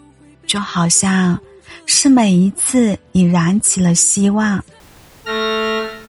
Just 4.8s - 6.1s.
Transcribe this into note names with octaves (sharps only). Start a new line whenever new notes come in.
A3 F6 A#6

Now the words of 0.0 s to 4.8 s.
就好像是每一次你燃起了希望，